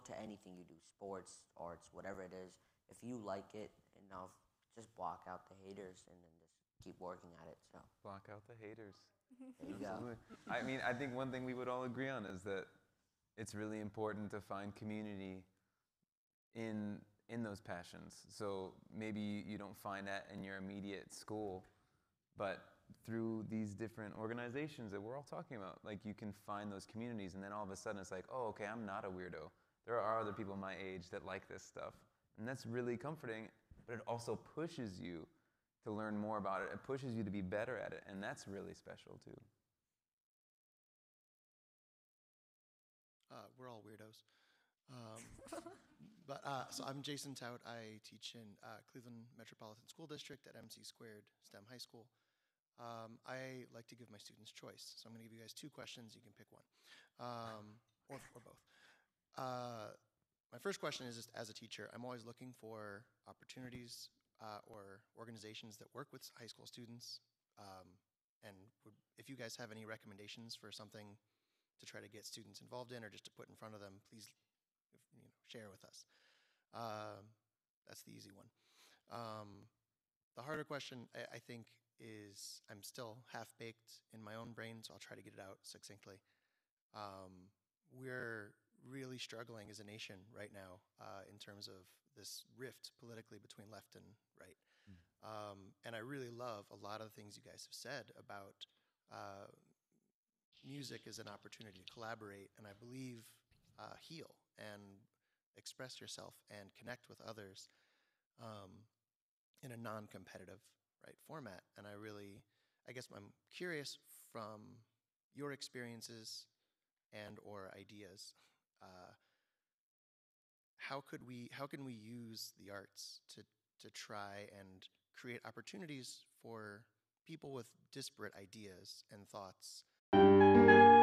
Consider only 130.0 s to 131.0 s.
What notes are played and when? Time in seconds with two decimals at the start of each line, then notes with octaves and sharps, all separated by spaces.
130.13 G2 G5
130.40 G#5
130.55 A#3
130.68 G#5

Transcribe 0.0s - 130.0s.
to anything you do sports, arts, whatever it is. If you like it enough, just block out the haters and then just keep working at it. So Block out the haters. There you go. I mean, I think one thing we would all agree on is that it's really important to find community in in those passions. So maybe you don't find that in your immediate school, but through these different organizations that we're all talking about, like you can find those communities, and then all of a sudden it's like, oh, okay, I'm not a weirdo. There are other people my age that like this stuff, and that's really comforting. But it also pushes you to learn more about it. It pushes you to be better at it, and that's really special too. Uh, we're all weirdos. Um, but uh, so I'm Jason Tout. I teach in uh, Cleveland Metropolitan School District at MC Squared STEM High School. Um, I like to give my students choice, so I'm going to give you guys two questions. You can pick one, um, or, or both. Uh, my first question is just as a teacher, I'm always looking for opportunities uh, or organizations that work with high school students. Um, and would, if you guys have any recommendations for something to try to get students involved in or just to put in front of them, please if, you know, share with us. Um, that's the easy one. Um, the harder question, I, I think, is I'm still half baked in my own brain, so I'll try to get it out succinctly. Um, we're really struggling as a nation right now uh, in terms of this rift politically between left and right. Um, and I really love a lot of the things you guys have said about uh, music as an opportunity to collaborate and I believe uh, heal and express yourself and connect with others um, in a non-competitive right format. And I really, I guess I'm curious from your experiences and or ideas. Uh, how could we how can we use the arts to to try and create opportunities for people with disparate ideas and thoughts